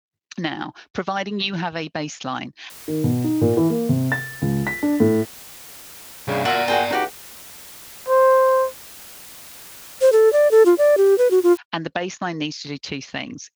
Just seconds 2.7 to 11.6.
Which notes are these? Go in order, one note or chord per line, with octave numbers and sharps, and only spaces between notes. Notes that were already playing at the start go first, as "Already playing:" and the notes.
D#3
B2
D#4
A#2
E3
A#3
C3
A6
C#2
B6
D4
A2
C2 G2 C#3
A#2 F#4 D5 E5 F5 A#5
A#2 F#4 G#4 G5
C#2 D#4 F#4 G4
C5
C5
A4
D5
A4
F4
D5
G4
B4
F#4
F4